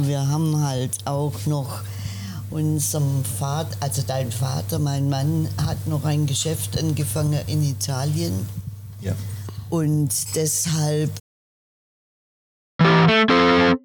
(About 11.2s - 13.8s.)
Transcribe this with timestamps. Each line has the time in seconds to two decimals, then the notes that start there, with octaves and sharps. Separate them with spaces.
12.81 E3 G4
13.08 A3
13.29 C4 A4 C5